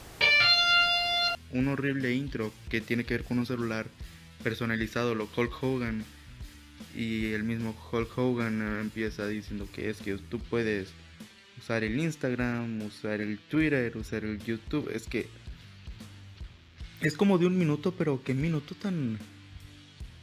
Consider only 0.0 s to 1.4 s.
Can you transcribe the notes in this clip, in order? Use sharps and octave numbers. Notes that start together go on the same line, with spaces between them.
D5
F5